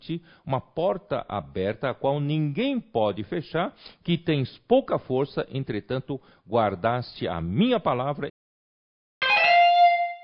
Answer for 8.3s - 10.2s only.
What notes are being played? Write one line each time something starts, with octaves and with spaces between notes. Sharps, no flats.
C5
G#5
E5
F5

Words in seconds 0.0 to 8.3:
ti uma porta aberta, a qual ninguém pode fechar, que tens pouca força, entretanto guardaste a minha palavra